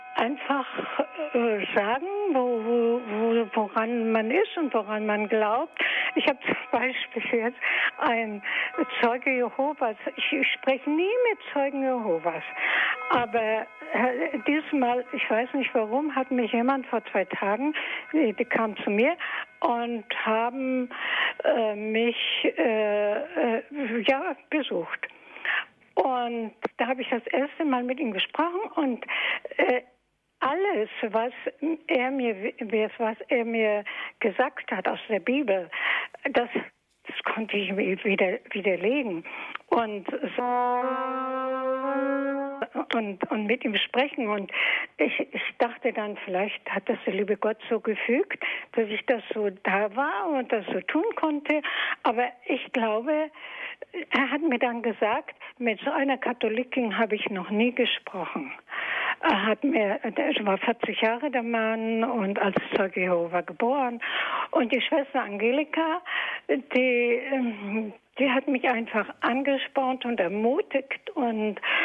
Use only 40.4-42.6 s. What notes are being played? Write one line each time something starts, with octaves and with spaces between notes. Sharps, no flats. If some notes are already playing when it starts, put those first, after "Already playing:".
Already playing: B3
C4
C#4